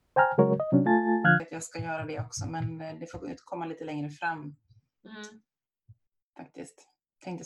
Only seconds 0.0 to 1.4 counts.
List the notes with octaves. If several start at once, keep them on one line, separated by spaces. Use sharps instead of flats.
C5 G5 G#5 A#5 F6
C#3 F#3 G#3 F#4 A#4 C#5
D#5
C3 F#3 C#4 D4
A3 F4 G#5 A5 A6
D3 F3 F5 F6 F#6 G#6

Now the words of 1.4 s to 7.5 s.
jag att jag ska göra det också, men eh, det får komma lite längre fram. Mm. Faktiskt. Tänkte jag